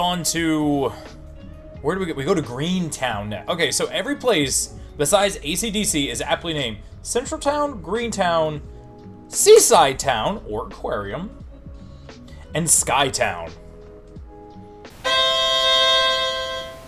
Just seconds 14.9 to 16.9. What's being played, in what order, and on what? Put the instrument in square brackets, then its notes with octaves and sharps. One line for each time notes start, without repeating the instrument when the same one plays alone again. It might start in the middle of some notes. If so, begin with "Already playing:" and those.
[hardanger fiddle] C5 E5